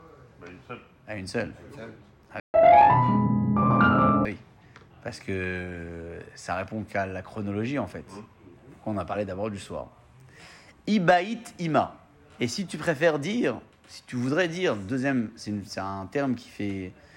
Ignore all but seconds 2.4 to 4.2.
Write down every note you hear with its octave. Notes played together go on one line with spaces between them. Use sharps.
E5
F5
G#5
A5
B2 B5
G#3
G#3
G#3
D6
B2 C6
D6
G#3 F6
E6
G#3 D6